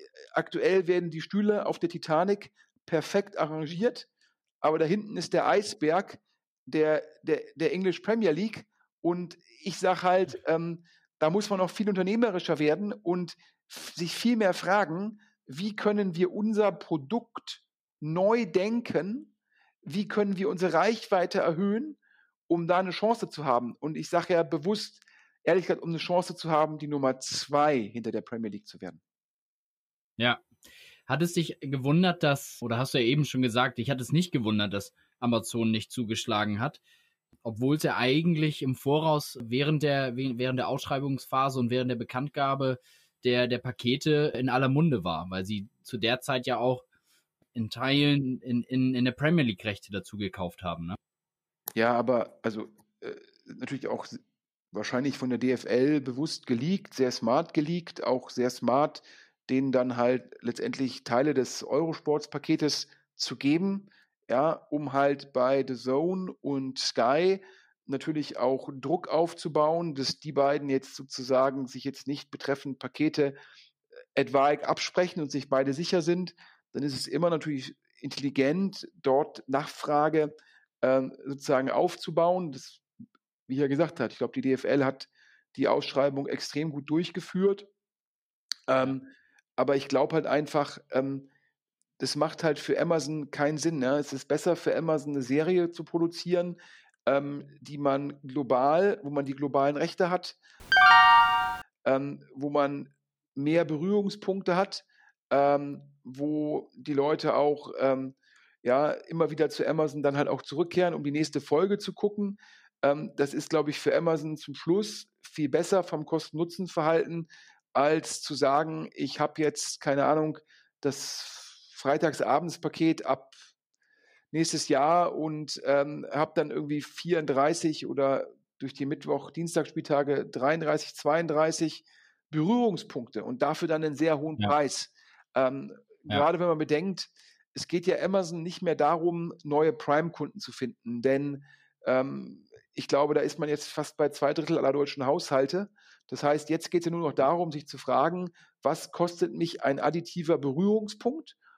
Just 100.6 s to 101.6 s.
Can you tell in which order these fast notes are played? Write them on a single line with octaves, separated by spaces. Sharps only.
G6 F#5 D6 F6 A#5